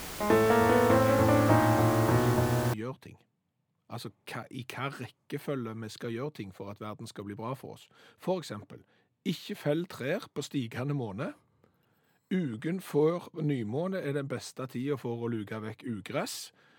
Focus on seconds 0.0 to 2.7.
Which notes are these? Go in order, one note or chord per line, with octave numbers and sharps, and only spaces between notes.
G#3
A2 A3
A#3
A2
B3
A2 C4
C#4
A2
D4
A#2 D#4
A#2
B2
B2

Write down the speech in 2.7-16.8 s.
gjøre ting. Altså hva, i hva rekkefølge vi skal gjøre ting for at verden skal bli bra for oss. For eksempel, ikke fell trær på stigende måne. Uken før nymåne er den beste tida for å luke vekk ugress.